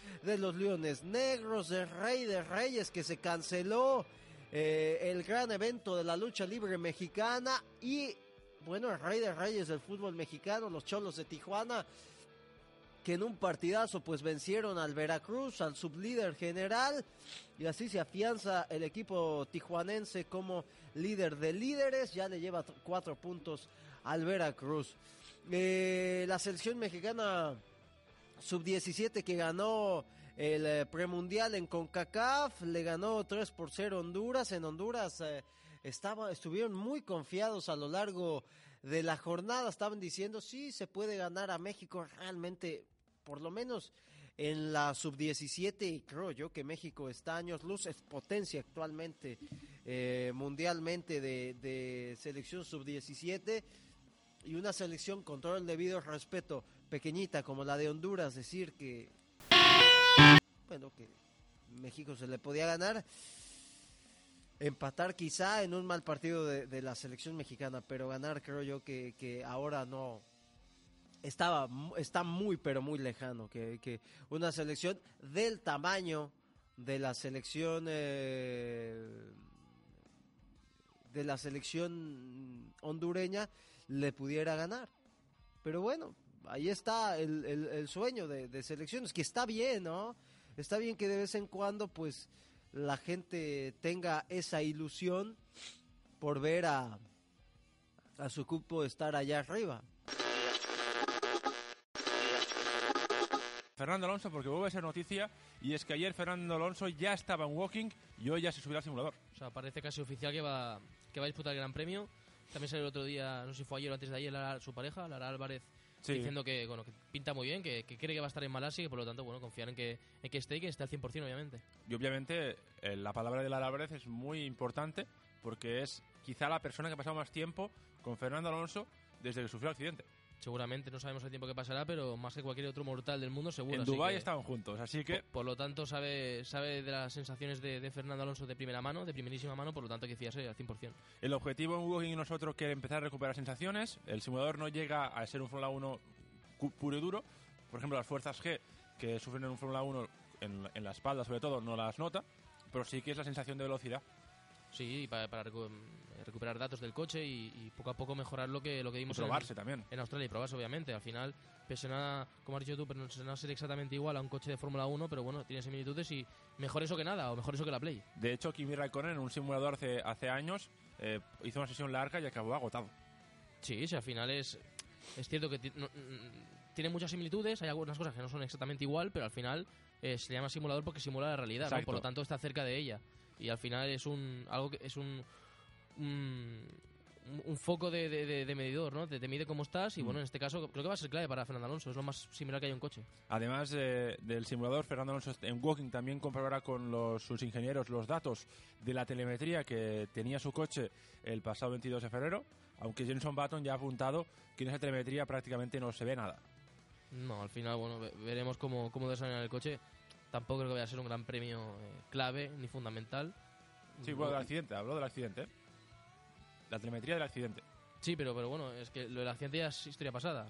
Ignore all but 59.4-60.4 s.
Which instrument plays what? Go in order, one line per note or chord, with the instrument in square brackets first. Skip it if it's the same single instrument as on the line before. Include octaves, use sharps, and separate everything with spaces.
[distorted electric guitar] F4 F#4
B4
[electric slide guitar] D3 [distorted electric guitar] F#4 G5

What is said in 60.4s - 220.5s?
bueno, que México se le podía ganar, empatar quizá en un mal partido de, la selección mexicana, pero ganar creo yo que, que ahora no, estaba está muy pero muy lejano que, que una selección del tamaño de la selección eh, de la selección hondureña le pudiera ganar. Pero bueno ahí está el, el, el sueño de, de, selecciones que está bien no está bien que de vez en cuando pues la gente tenga esa ilusión por ver a a su cupo estar allá arriba Fernando Alonso, porque vuelve a ser noticia, y es que ayer Fernando Alonso ya estaba en Walking y hoy ya se subirá al simulador. O sea, parece casi oficial que va, que va a disputar el Gran Premio. También salió el otro día, no sé si fue ayer o antes de ayer, Lara, su pareja, Lara Álvarez, sí. diciendo que, bueno, que pinta muy bien, que, que, cree que va a estar en Malasia y por lo tanto, bueno, confiar en que, en que esté y que esté al 100%, obviamente. Y obviamente eh, la palabra de Lara Álvarez es muy importante porque es quizá la persona que ha pasado más tiempo con Fernando Alonso desde que sufrió el accidente. Seguramente no sabemos el tiempo que pasará, pero más que cualquier otro mortal del mundo, seguro. En Dubái que, estaban juntos, así que. Por, por, lo tanto, sabe sabe de las sensaciones de, de, Fernando Alonso de primera mano, de primerísima mano, por lo tanto, hay que fiarse al 100%. El objetivo en Walking y nosotros que empezar a recuperar sensaciones. El simulador no llega a ser un Fórmula 1 puro y duro. Por ejemplo, las fuerzas G que sufren en un Fórmula 1 en, en la espalda, sobre todo, no las nota, pero sí que es la sensación de velocidad. Sí, para, para recu recuperar datos del coche y, y, poco a poco mejorar lo que, lo que vimos y probarse en, también. en Australia y probarse, obviamente. Al final, pese a, como has dicho tú, pero no a ser exactamente igual a un coche de Fórmula 1, pero bueno, tiene similitudes y mejor eso que nada, o mejor eso que la Play. De hecho, Kimi Raikkonen en un simulador hace, hace años eh, hizo una sesión larga y acabó agotado. Sí, sí, al final es, es cierto que no, tiene muchas similitudes, hay algunas cosas que no son exactamente igual, pero al final eh, se llama simulador porque simula la realidad, ¿no? por lo tanto está cerca de ella y al final es un algo que es un un, un foco de, de, de, medidor, ¿no? Te, te, mide cómo estás y bueno, en este caso creo que va a ser clave para Fernando Alonso, es lo más similar que hay un coche. Además eh, del simulador, Fernando Alonso en Walking también comprobará con los, sus ingenieros los datos de la telemetría que tenía su coche el pasado 22 de febrero, aunque Jenson Button ya ha apuntado que en esa telemetría prácticamente no se ve nada. No, al final, bueno, veremos cómo, cómo el coche. Tampoco creo que vaya a ser un gran premio eh, clave ni fundamental. Sí, bueno, del accidente, habló del accidente. ¿eh? La telemetría del accidente. Sí, pero, pero bueno, es que lo del accidente ya es historia pasada.